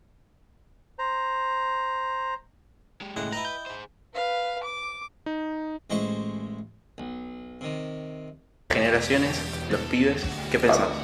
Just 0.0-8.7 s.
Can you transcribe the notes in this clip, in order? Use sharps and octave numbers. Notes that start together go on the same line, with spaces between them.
C5 A#5
G#3 G4
D#2 A2 C#3 G#3 F#5 G5
E4 B4 D#5 G5 A#5
G6
G#4 C5
B4 F5
D6
D#4
A1 G#3 E4 C5 C#6
B1
C3 D#3